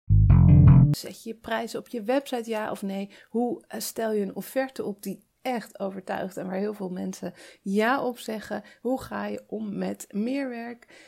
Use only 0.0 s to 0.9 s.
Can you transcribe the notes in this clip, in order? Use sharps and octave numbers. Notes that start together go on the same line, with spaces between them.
G#1
F1
D3
F1